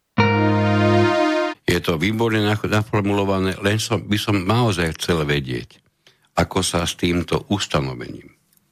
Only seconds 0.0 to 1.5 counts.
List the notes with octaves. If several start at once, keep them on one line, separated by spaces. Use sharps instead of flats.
G#2 D#4 F4 A#4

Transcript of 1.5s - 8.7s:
Je to výborne naformulované, len som, by som naozaj chcel vedieť, ako sa s týmto ustanovením,